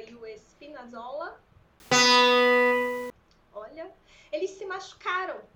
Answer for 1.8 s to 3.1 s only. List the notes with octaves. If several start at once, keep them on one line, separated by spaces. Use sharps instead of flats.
B3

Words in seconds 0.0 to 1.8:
e o Spinazzola,